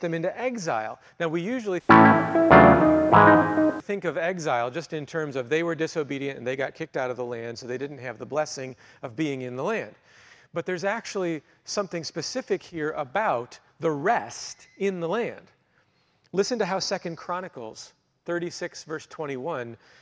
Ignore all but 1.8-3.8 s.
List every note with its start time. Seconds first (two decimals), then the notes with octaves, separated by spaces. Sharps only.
1.89 A2 E3 A3 C#4 E4
2.05 E4
2.35 E4
2.51 E2 C#3 F#3 A3 D4 F4
2.81 D#4
3.12 G#2 E3 G#3 E4
3.27 D#4
3.57 D#4